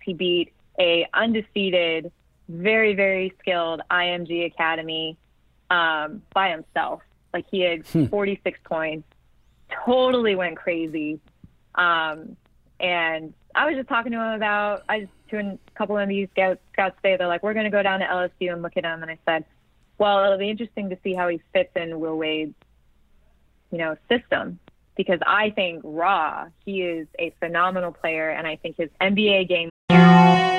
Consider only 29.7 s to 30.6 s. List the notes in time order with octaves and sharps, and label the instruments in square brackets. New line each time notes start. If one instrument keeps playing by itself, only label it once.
[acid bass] F3 [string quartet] F#4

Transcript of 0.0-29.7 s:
He beat a undefeated, very very skilled IMG Academy um, by himself. Like he had 46 points. Totally went crazy. Um, and I was just talking to him about, I just to a couple of these scouts, scouts today, they're like, we're going to go down to LSU and look at him. And I said, well, it'll be interesting to see how he fits in Will Wade's, you know, system. Because I think raw, he is a phenomenal player, and I think his NBA game